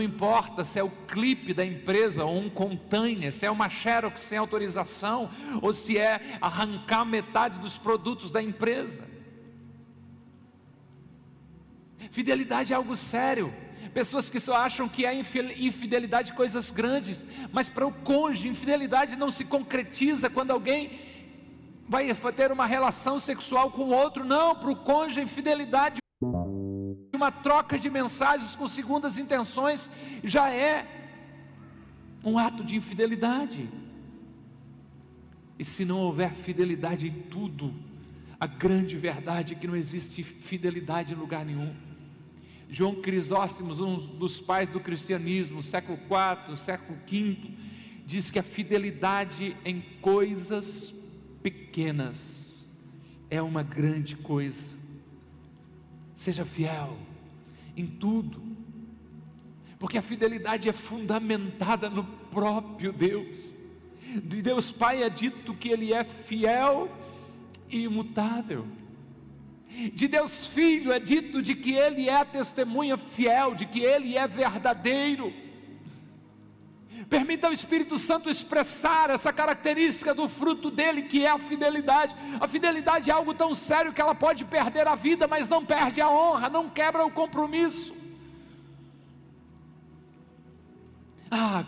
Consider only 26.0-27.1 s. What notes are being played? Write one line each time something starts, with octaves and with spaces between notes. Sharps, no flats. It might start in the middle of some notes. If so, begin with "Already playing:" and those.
B2
F2
G2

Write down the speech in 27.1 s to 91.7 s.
uma troca de mensagens com segundas intenções, já é um ato de infidelidade. E se não houver fidelidade em tudo, a grande verdade é que não existe fidelidade em lugar nenhum. João Crisóstomos, um dos pais do cristianismo, século IV, século V, diz que a fidelidade em coisas pequenas é uma grande coisa. Seja fiel em tudo, porque a fidelidade é fundamentada no próprio Deus. De Deus Pai é dito que Ele é fiel e imutável. De Deus Filho é dito de que Ele é testemunha fiel, de que Ele é verdadeiro. Permita ao Espírito Santo expressar essa característica do fruto dele, que é a fidelidade. A fidelidade é algo tão sério que ela pode perder a vida, mas não perde a honra, não quebra o compromisso. Ah,